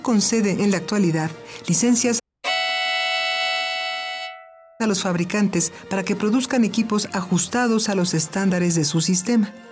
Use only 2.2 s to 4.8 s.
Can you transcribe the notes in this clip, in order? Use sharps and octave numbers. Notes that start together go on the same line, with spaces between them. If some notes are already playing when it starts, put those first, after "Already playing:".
E5 F#5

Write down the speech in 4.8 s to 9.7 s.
a los fabricantes para que produzcan equipos ajustados a los estándares de su sistema.